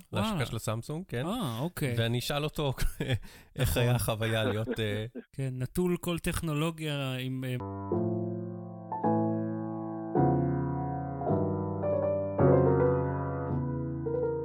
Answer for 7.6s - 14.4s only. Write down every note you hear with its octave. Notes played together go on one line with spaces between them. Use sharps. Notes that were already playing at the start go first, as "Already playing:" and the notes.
Already playing: G2
A2 F3
A5
A2 E3 G#5
E2 C#3 F3 F#5
F5
G2 D#3 F#3 E5
D5
C#5
D5
F2 C#3 F#3 C#5
B4
C5
A#4
B4
E2 C#3 E3
A#4
B4
A#4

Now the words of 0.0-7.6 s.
להשקה של הסמסונג, כן? אה, אוקיי. ואני אשאל אותו איך נכון. היה החוויה להיות... כן, נטול כל טכנולוגיה עם